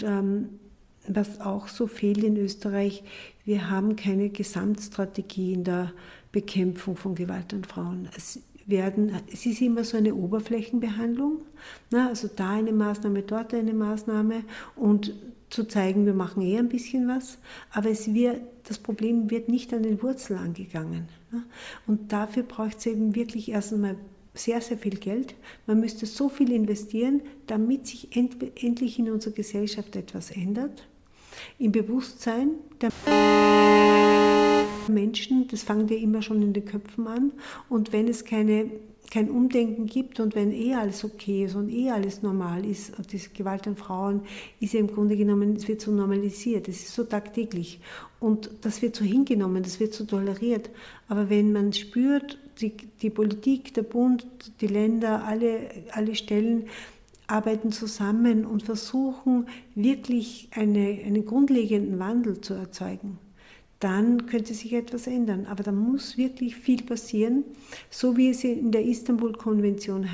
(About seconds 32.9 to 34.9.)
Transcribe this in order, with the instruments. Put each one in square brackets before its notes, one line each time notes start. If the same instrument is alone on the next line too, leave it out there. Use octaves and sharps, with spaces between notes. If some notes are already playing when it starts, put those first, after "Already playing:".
[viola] G#3 [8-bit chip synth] D4 G#4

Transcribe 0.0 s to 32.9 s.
ähm, was auch so fehlt in Österreich, wir haben keine Gesamtstrategie in der Bekämpfung von Gewalt an Frauen. Es, werden, es ist immer so eine Oberflächenbehandlung, na, also da eine Maßnahme, dort eine Maßnahme und zu zeigen, wir machen eh ein bisschen was, aber es wird, das Problem wird nicht an den Wurzeln angegangen. Und dafür braucht es eben wirklich erst einmal sehr, sehr viel Geld. Man müsste so viel investieren, damit sich endlich in unserer Gesellschaft etwas ändert. Im Bewusstsein der